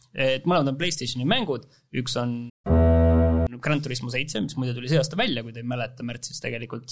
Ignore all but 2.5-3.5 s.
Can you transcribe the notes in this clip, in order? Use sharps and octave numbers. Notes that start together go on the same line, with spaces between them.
E2